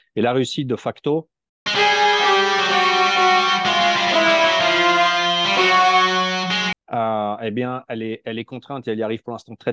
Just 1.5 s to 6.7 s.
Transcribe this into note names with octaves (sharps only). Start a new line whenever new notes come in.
G#3
G3 G#4
G4
F#3
G3 F#4
F#4
G#3 F4
G#3
G3
G3
G#3 E4
G3
F#3
F3 F4
G3
F#3 F#4
G#3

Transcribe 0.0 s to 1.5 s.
Et la Russie, de facto,